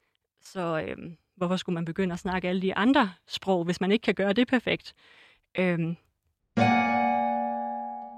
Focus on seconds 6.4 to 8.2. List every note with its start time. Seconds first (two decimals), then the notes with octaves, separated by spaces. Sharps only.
6.57 A#3 C5 D5 F5 F#5 G#5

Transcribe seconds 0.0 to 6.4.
Så øhm, hvorfor skulle man begynde at snakke alle de andre sprog, hvis man ikke kan gøre det perfekt? Øhm,